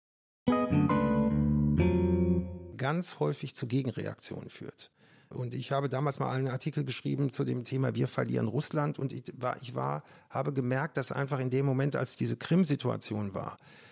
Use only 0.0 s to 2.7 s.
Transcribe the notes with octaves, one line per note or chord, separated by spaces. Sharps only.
B3 G#4 D#5
F#2 D3 A3
C#2 D3 A3 D4 B4 C6
D2
F2 F3 F#3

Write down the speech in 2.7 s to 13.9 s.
ganz häufig zu Gegenreaktionen führt. Und ich habe damals mal einen Artikel geschrieben zu dem Thema Wir verlieren Russland und ich war, ich war, habe gemerkt, dass einfach in dem Moment, als diese Krim-Situation war,